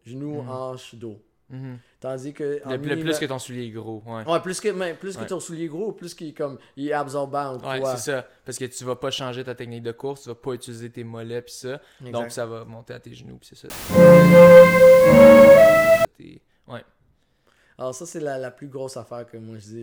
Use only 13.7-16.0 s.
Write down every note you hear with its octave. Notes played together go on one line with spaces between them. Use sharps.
F#2 D3 F3 G#3 C5
D#2 D#3 G#3 C#5
E5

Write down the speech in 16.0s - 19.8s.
T'es... Ouais. Alors ça, c'est la, la plus grosse affaire que moi je dis.